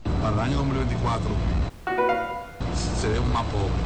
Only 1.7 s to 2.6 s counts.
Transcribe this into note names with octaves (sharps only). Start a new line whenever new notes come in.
F#4
B4
F5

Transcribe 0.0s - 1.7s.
para el año 2024